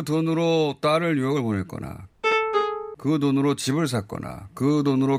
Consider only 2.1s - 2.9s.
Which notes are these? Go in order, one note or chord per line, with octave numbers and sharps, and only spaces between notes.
A4
G#4